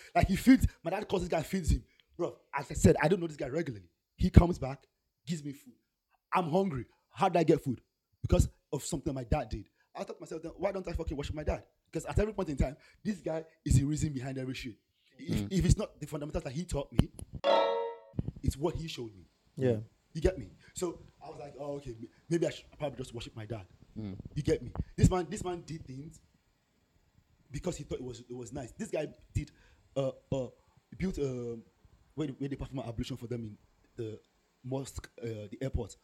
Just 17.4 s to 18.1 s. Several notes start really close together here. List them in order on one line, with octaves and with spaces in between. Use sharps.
C#5 F5 E5 A#5 A#4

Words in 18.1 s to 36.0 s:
it's what he showed me. Yeah. You get me? So I was like, oh, okay, maybe I should probably just worship my dad. You get me? This man, this man did things because he thought it was it was nice. This guy did uh uh built um where, they- where they perform ablution for them in the mosque, uh, the airport.